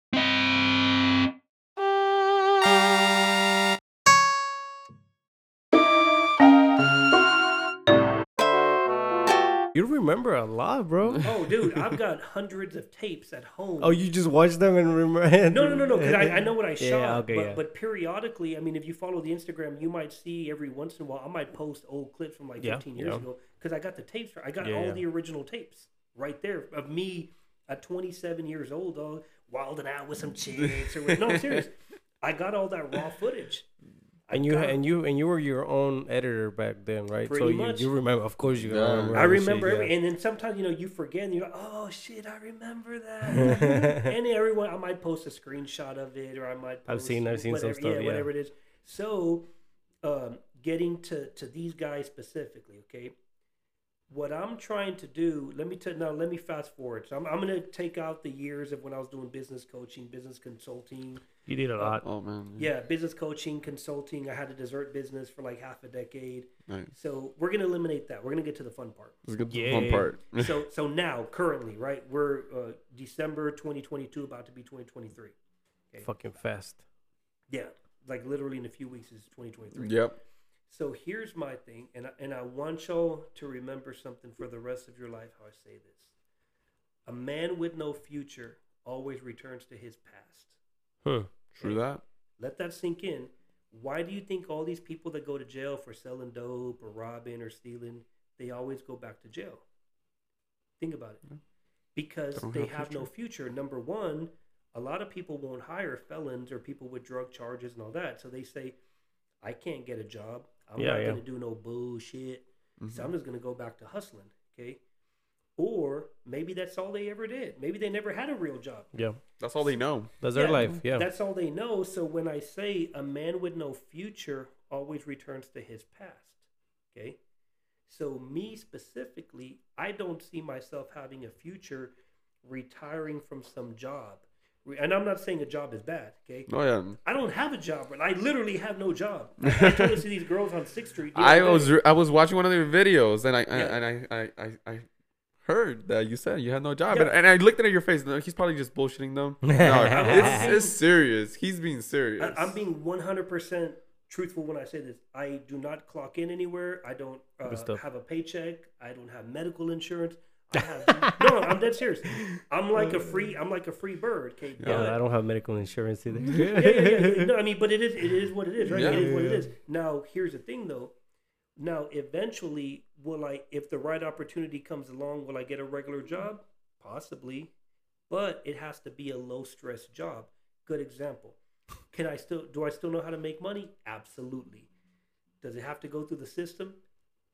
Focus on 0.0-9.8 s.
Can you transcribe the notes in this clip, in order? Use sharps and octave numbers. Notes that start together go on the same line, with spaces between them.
C4 D#5
G4
G3 F5 A#5
C#5
D#4 E4 D#5 D6
C#4 A#4 D#5 F5 G5
C#3 F6
E4 F#4 C6
C2 A2 C3 D5
D3 C5 E5 B5
F#4
B2 A3
F4
F#4 G4 A5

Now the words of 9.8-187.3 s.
you remember a lot, bro. Oh, dude, I've got hundreds of tapes at home. Oh, you just watch them and remember? No, no, no, no. Because I, I know what I Yeah, shot. okay, but, yeah. but periodically, I mean, if you follow the Instagram, you might see every once in a while. I might post old clips from like Yeah, 15 years yeah. ago because I got the tapes. I got Yeah, all yeah. the original tapes right there of me at 27 years old, dog, wilding out with some chicks or with, no, I'm serious. I got all that raw footage. I And you got- and you and you were your own editor back then, right? so Pretty you, much. you remember, of course, you Yeah. remember. I remember, shit, every, yeah. and then sometimes you know you forget, and you're like, "Oh shit, I remember that." and everyone, I might post a screenshot of it, or I might. I've seen- I've seen some whatever, stuff, yeah. whatever it is. So, um, getting to to these guys specifically, okay. What I'm trying to do, let me tell now. Let me fast forward. So I'm, I'm going to take out the years of when I was doing business coaching, business consulting, You did a lot. Oh man. yeah, business coaching, consulting. I had a dessert business for like half a decade. Nice. So we're going to eliminate that. We're going to get to the fun part Let's get to the fun part. so so now currently right we're uh, december 2022 about to be 2023 Fucking fast. yeah like literally in a few weeks is 2023 yep. So here's my thing and I, and I want y'all to remember something for the rest of your life how i say this. A man with no future always returns to his past. Huh? True that. let that sink in. Why do you think all these people that go to jail for selling dope or robbing or stealing they always go back to jail? Think about it. Because They don't they have have no future. Number one a lot of people won't hire felons or people with drug charges and all that. So they say i can't get a job i'm Yeah, not yeah. going to do no bullshit so Mhm. i'm just going to go back to hustling okay or maybe that's all they ever did maybe they never had a real job Yeah, That's all they know. that's their life. Yeah. that's all they know. So when I say a man with no future always returns to his past, okay? So me specifically, I don't see myself having a future retiring from some job. Re- And I'm not saying a job is bad, okay? Oh yeah. I don't have a job, but I literally have no job. I, I told this to these girls on Sixth Street. I other was day. I was watching one of their videos and I, I and I, I, I, I heard that you said you had no job Yeah. and, and I looked at your face. No, he's probably just bullshitting them. No, it's, it's serious. He's being serious. I, I'm being 100% truthful when I say this. I do not clock in anywhere. I don't uh, have a paycheck. I don't have medical insurance. I have no, I'm dead serious. I'm like a free. I'm like a free bird. Okay, Yeah, but- I don't have medical insurance either. yeah, yeah, yeah. No, I mean, but it is. It is what it is, right? Yeah. it is what it Yeah. is. Now, here's the thing, though. Now, eventually, will I, if the right opportunity comes along, will I get a regular job? Possibly, but it has to be a low stress job. Good example. Can I still, do I still know how to make money? Absolutely. Does it have to go through the system?